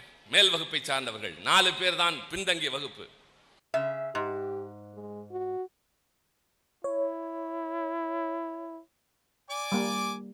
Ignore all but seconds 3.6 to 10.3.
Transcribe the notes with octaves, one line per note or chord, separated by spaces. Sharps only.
C#3 E5
G#2 G4
G#3
F#4
E4 C#5
D5 G#5 D6
G3 A#3